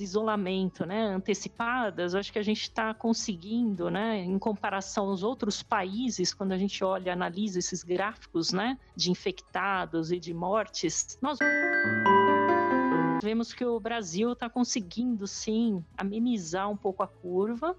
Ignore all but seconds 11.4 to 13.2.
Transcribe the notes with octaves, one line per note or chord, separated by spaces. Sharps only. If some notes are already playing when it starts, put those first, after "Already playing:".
D4 G6 B6
F4
G6
A2
G3 B5
D4
F4
C4
E3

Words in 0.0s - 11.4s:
isolamento né, antecipadas, eu acho que a gente está conseguindo, né, em comparação aos outros países, quando a gente olha, analisa esses gráficos né, de infectados e de mortes, nós